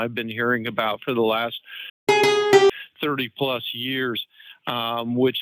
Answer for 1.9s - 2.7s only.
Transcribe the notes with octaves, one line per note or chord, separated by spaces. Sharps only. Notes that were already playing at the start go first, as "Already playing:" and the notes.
G#4
G#4
G4